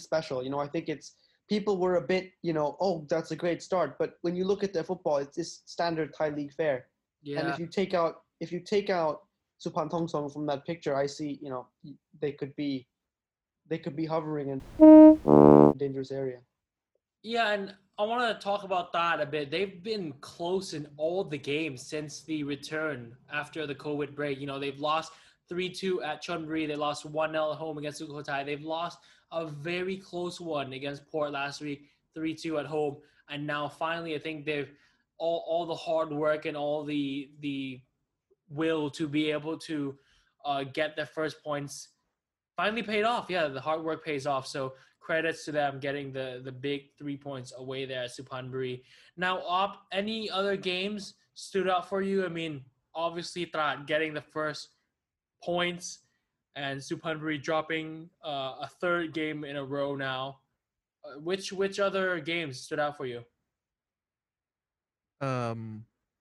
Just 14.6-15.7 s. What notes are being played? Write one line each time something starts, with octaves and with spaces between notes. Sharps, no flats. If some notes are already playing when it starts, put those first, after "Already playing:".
D#4
D2